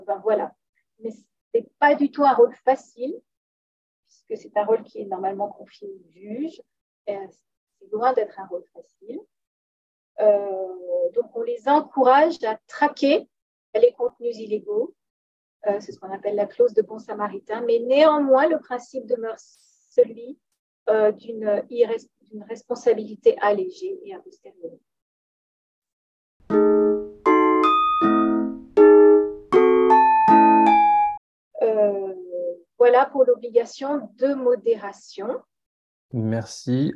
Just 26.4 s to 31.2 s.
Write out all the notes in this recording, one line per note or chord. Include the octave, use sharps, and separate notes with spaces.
A3 D#4 G#4
D#4 F#4 A4 C6
D#6
A3 C4 E4
D#4 G#4
C4 F#4 A4 C#6
A5
A3 C#4 E4 A5
G#5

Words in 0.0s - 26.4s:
ben voilà. Mais ce n'est pas du tout un rôle facile, puisque c'est un rôle qui est normalement confié au juge. C'est loin d'être un rôle facile. Euh, donc, on les encourage à traquer les contenus illégaux. Euh, c'est ce qu'on appelle la clause de bon samaritain. Mais néanmoins, le principe demeure celui euh, d'une responsabilité allégée et a posteriori.